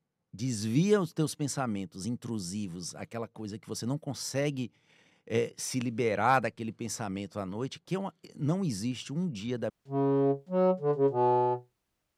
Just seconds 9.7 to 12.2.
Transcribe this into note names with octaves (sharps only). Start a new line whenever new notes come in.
C#3
F#3
D3
C#3
B2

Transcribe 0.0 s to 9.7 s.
desvia os teus pensamentos intrusivos, aquela coisa que você não consegue eh, se liberar daquele pensamento à noite, que é uma- não existe um dia da